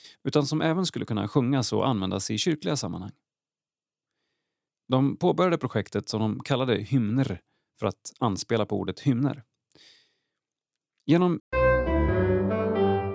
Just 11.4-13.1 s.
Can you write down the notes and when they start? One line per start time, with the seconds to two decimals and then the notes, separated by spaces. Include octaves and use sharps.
11.53 B1 C5
11.86 D2 E4
12.08 G2 F#3
12.50 A3
12.75 G4